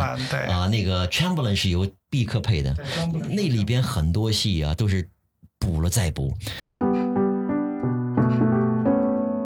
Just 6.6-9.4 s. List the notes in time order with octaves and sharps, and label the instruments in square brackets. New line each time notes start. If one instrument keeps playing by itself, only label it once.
[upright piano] G3 [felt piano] B3
[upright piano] G3
D4
B2
[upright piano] B2 [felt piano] A3
[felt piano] A3
[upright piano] G4
[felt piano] B3 [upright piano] C#4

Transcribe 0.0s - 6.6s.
兰对。啊，那个 Chamberlain 是由毕克配的。那里边很多戏啊都是补了再补，